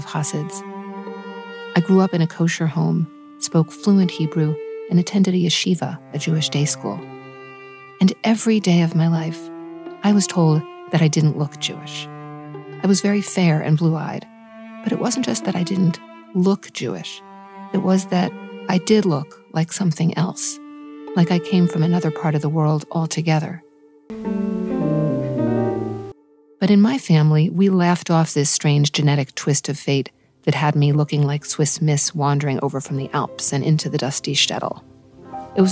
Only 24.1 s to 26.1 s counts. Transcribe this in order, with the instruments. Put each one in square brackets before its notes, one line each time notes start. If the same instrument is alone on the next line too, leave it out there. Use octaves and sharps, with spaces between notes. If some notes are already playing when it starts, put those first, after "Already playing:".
Already playing: [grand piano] A3
[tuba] G3 [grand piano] A3
[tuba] F#3
[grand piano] C4
[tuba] D#3 [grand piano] D4
[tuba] C3
[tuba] A#2 [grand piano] D#4
[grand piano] F#4
G4
[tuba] A2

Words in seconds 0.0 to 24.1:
of Hasids. I grew up in a kosher home, spoke fluent Hebrew, and attended a yeshiva, a Jewish day school. And every day of my life, I was told that I didn't look Jewish. I was very fair and blue eyed, but it wasn't just that I didn't look Jewish, it was that I did look like something else, like I came from another part of the world altogether.